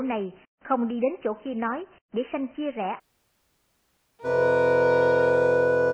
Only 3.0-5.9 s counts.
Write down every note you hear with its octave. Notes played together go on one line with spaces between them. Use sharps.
F2 C3 A#4 B4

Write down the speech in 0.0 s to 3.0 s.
này, không đi đến chỗ kia nói, để sanh chia rẽ